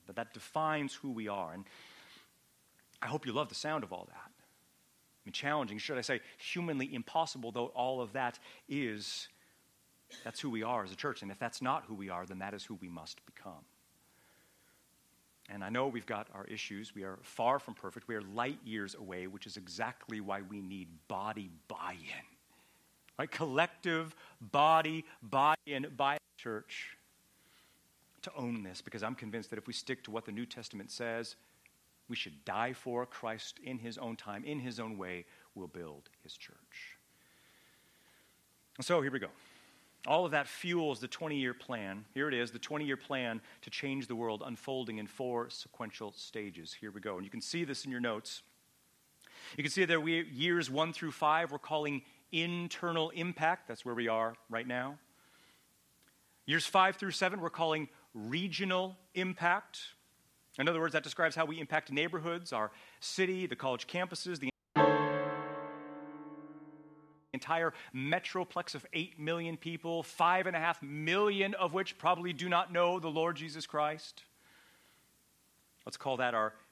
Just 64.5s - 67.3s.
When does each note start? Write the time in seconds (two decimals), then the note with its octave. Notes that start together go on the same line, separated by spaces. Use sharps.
64.76 D3 D#3 A3 A4 C5 C#5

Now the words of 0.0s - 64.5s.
But that defines who we are. And I hope you love the sound of all that mean, challenging, should I say, humanly impossible, though all of that is, that's who we are as a church. And if that's not who we are, then that is who we must become. And I know we've got our issues. We are far from perfect. We are light years away, which is exactly why we need body buy in. Right? Collective body buy in by the church. to own this because I'm convinced that if we stick to what the New Testament says, we should die for Christ in his own time, in his own way, will build his church. And so here we go. All of that fuels the 20 year plan. Here it is the 20 year plan to change the world, unfolding in four sequential stages. Here we go. And you can see this in your notes. You can see that we, years one through five, we're calling internal impact. That's where we are right now. Years five through seven, we're calling regional impact. In other words, that describes how we impact neighborhoods, our city, the college campuses, the